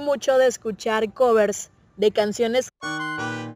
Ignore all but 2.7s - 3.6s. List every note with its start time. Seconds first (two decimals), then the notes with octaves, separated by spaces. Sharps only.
2.83 D#3 D5 C#6 F#6
2.99 C6
3.18 A#2 D#3 G4 B4